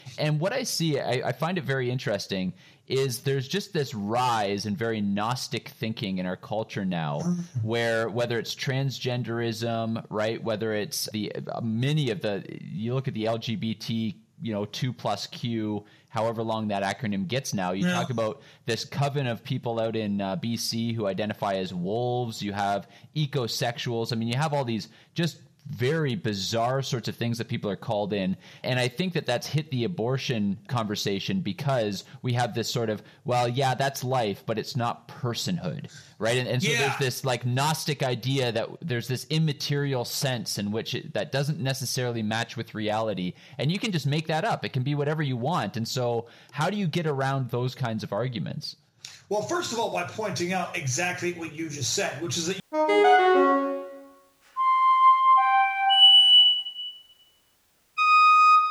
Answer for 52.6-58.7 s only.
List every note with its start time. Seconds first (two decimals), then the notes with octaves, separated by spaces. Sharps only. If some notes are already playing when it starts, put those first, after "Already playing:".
52.73 D#4
52.88 G#4
53.04 F#5
53.18 F#4
53.34 C#4
54.57 C6
55.37 G5
55.89 F#7
57.97 D#6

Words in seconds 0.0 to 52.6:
And what I see, I, I find it very interesting, is there's just this rise in very Gnostic thinking in our culture now, mm-hmm. where whether it's transgenderism, right, whether it's the uh, many of the, you look at the LGBT you know, two plus Q, however long that acronym gets now. You yeah. talk about this coven of people out in uh, BC who identify as wolves. You have ecosexuals. I mean, you have all these just very bizarre sorts of things that people are called in. And I think that that's hit the abortion conversation because we have this sort of, well, yeah, that's life, but it's not personhood, right? And, and so yeah. there's this like Gnostic idea that there's this immaterial sense in which it, that doesn't necessarily match with reality. And you can just make that up. It can be whatever you want. And so how do you get around those kinds of arguments? Well, first of all, by pointing out exactly what you just said, which is that